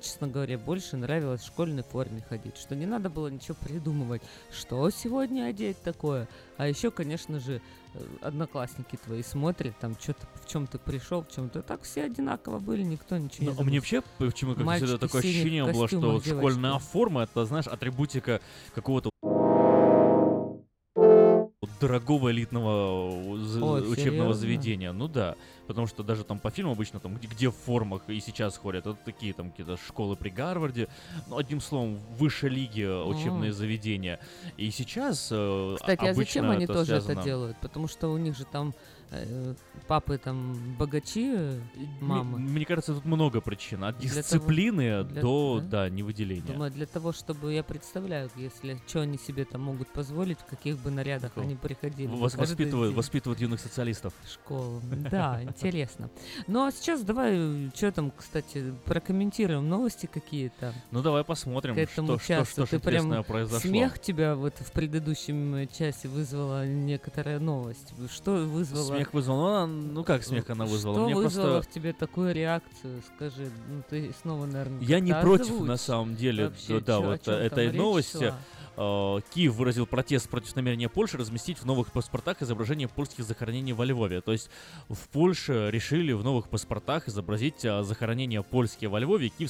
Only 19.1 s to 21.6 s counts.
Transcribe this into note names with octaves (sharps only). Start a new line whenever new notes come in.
G#2 C3 E3 A#3 D#4
F3 G3 A3 G4 A4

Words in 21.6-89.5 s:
вот дорогого элитного з- О, учебного серьезно? заведения. Ну да, потому что даже там по фильму обычно там где, где в формах и сейчас ходят, это такие там какие-то школы при Гарварде, ну одним словом выше лиги учебные М. заведения. И сейчас э, Кстати, а зачем обычно они это тоже связано- это делают? Потому что у них же там э, папы там богачи, э, мамы. М- Мне кажется, тут много причин. От Для того- дисциплины для- до, да? да, невыделения. Думаю, для того, чтобы я представляю, если что они себе там могут позволить, в каких бы нарядах они приходили. Вас воспитывают, день воспитывают юных социалистов. школу. Да, интересно. Ну а сейчас давай, что там, кстати, прокомментируем новости какие-то. Ну давай посмотрим, что, что, что ж Ты прям интересное произошло. смех тебя вот в предыдущем э, часе вызвала некоторая новость. Что вызвало? Смех вызвал. Ну, она- ну как смех она вызвала? Что Мне вызвало просто... в тебе такую реакцию? Скажи, ну ты снова, наверное, Я не против, озвучь. на самом деле, Вообще, да, чё, вот этой новости. шла? Э, Киев выразил протест против намерения Польши разместить в новых паспортах изображение польских захоронений во Львове. То есть в Польше решили в новых паспортах изобразить а, захоронения польские во Львове. Киев